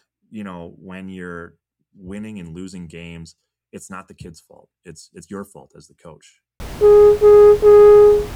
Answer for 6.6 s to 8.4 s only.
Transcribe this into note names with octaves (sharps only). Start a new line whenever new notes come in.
G#4
G#4
G#4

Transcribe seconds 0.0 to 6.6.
you know, when you're winning and losing games. It's not the kid's fault. It's it's your fault as the coach.